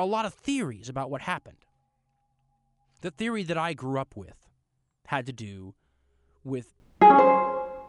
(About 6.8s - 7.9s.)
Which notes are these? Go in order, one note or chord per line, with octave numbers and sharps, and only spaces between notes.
G#4
C#4
C5